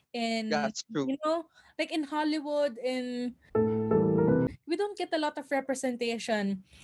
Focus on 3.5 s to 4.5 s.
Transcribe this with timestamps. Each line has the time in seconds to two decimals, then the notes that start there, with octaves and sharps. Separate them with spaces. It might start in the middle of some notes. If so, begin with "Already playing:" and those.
3.55 A2 A4
3.91 E3 G3 A#3 A4
4.18 A#4
4.27 C3 B4